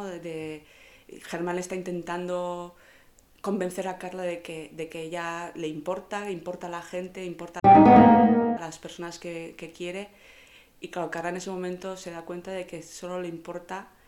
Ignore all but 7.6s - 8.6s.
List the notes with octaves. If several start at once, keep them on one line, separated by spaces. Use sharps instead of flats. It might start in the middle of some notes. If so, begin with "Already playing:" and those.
G3
D#4
B3
A#3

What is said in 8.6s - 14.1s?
a las personas que, que quiere. Y claro, Carla en ese momento se da cuenta de que solo le importa,